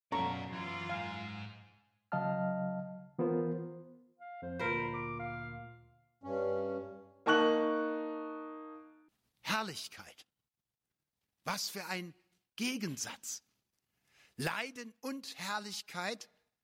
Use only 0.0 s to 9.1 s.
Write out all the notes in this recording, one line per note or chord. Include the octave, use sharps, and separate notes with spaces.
F#2 B2 C#4 A4 D5 F5 A#5 C#6
F#2 E3 F4
G#2 F5 G#5
C#3 F#3 D#5 F5 A5 F6
E3 B3 F4 A#4 C5
F5
F2 C5
D2 A#2 F4 A#4 C5 B5
D6
F5
G2 C#4
A#3 D#4 A5 C#6 F#6 F#7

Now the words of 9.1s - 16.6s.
Herrlichkeit. Was für ein Gegensatz. Leiden und Herrlichkeit